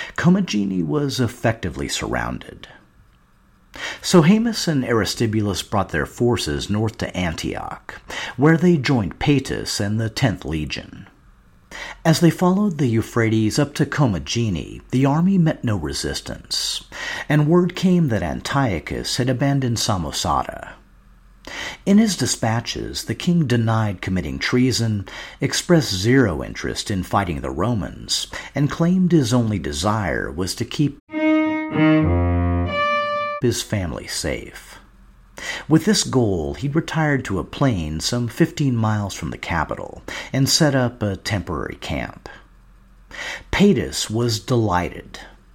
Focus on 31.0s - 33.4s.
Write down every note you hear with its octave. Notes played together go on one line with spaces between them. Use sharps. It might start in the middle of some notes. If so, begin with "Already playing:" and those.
D#4
D#3
F2
D5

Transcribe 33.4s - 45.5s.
his family safe. With this goal, he retired to a plain some 15 miles from the capital and set up a temporary camp. Paetus was delighted.